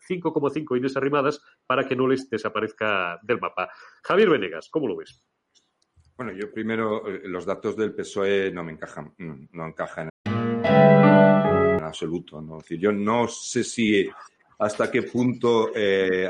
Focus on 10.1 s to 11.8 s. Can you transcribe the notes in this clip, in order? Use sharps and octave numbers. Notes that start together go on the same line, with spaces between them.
A#2 G#3
D3 G3 G#3 C#4 B4 E5
D4
F#2 F#3 G#4